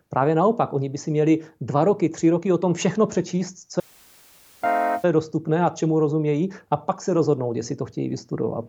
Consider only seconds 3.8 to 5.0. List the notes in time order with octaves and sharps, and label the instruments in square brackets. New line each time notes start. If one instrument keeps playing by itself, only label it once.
[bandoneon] A3 C4 D#4 [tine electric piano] F5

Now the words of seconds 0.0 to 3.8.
Právě naopak, oni by si měli dva roky, tři roky o tom všechno přečíst, co